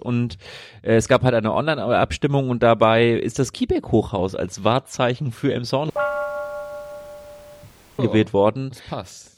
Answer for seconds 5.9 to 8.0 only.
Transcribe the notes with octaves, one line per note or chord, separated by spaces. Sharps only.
D5 G#5 C#6 F6